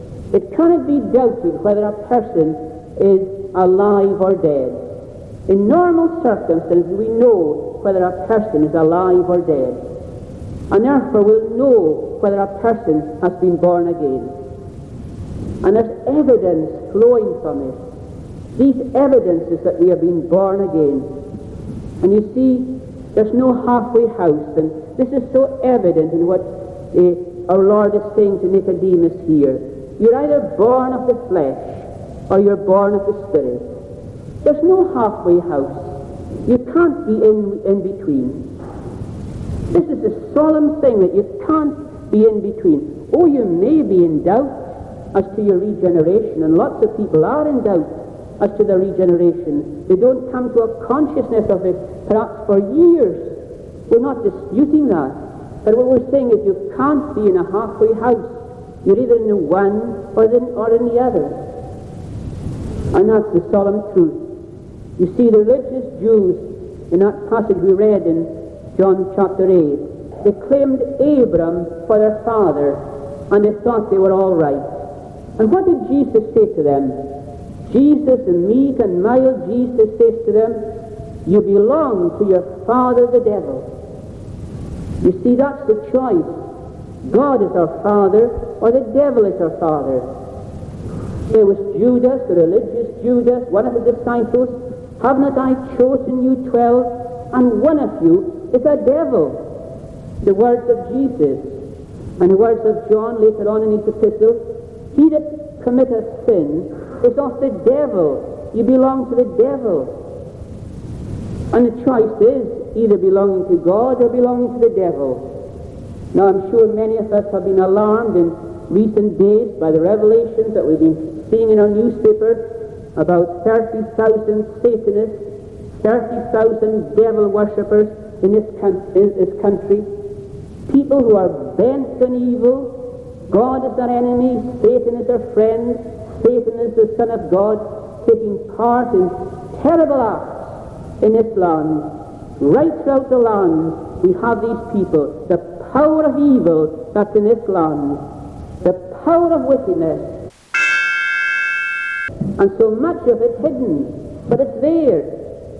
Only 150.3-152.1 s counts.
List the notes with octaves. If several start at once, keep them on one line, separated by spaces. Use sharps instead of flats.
F6 G6 G#6 C7 C#7 E7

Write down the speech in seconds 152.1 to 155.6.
And so much of it hidden. But it's there.